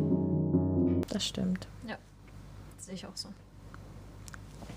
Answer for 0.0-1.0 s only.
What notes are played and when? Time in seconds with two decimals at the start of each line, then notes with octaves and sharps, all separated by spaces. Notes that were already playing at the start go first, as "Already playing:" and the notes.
Already playing: F#2 D#3 G#3
0.11 F#2
0.32 D#3
0.53 F#2
0.75 F2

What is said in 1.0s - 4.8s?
Das stimmt. Ja, sehe ich auch so.